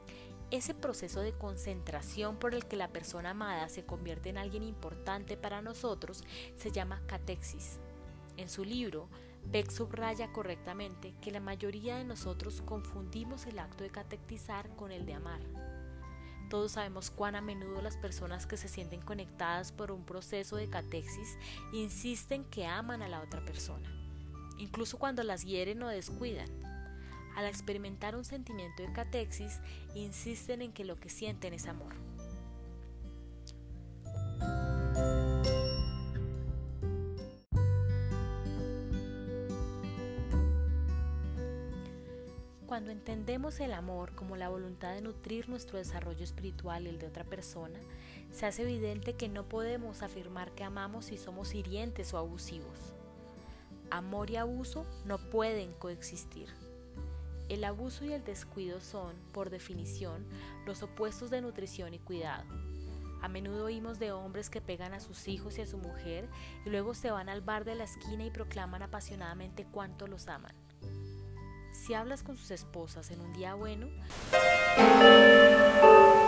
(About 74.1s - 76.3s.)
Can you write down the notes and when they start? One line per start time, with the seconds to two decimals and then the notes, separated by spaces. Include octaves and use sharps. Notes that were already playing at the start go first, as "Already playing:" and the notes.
74.33 C5 D#5 F5
74.77 G#3 A3 C4 A#4 G5 A#5
75.01 A#4 C#5 D5 A#5
75.82 G4 A4 C#5 A5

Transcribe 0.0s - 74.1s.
Ese proceso de concentración por el que la persona amada se convierte en alguien importante para nosotros se llama catexis. En su libro, Beck subraya correctamente que la mayoría de nosotros confundimos el acto de catectizar con el de amar. Todos sabemos cuán a menudo las personas que se sienten conectadas por un proceso de catexis insisten que aman a la otra persona. Incluso cuando las hieren o descuidan. Al experimentar un sentimiento de catexis, insisten en que lo que sienten es amor. Cuando entendemos el amor como la voluntad de nutrir nuestro desarrollo espiritual y el de otra persona, se hace evidente que no podemos afirmar que amamos si somos hirientes o abusivos. Amor y abuso no pueden coexistir. El abuso y el descuido son, por definición, los opuestos de nutrición y cuidado. A menudo oímos de hombres que pegan a sus hijos y a su mujer y luego se van al bar de la esquina y proclaman apasionadamente cuánto los aman. Si hablas con sus esposas en un día bueno,